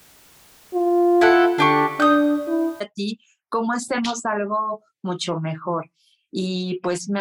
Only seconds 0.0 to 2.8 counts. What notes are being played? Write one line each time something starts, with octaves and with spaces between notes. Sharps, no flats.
F4
E4 A4 F#5
D3 D4 G4 C#6
D4 D#6 G6
E4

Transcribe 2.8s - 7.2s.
a ti? ¿Cómo hacemos algo mucho mejor? Y pues me